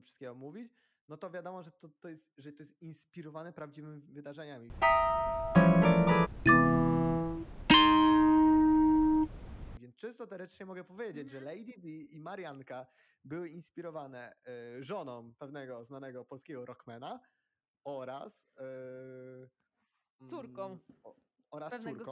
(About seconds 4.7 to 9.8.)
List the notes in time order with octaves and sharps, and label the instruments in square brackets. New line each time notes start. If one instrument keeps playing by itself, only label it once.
[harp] E5 G5 A#5 D#6 B6 C#7
E3 F3 G3 C#4 C#5
A3 A#4 D5
G#4 A4 B4 A#5 D6
[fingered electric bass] C3 G#3 B3 [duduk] E3 [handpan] E4 [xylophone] D6 A6 D#7
[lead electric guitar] D#4 C6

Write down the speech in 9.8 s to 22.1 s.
Więc czysto teoretycznie mogę powiedzieć, że Mhm. Lady D i Marianka były inspirowane y, żoną pewnego znanego polskiego rockmana oraz y, Córką o- oraz Pewnego córką.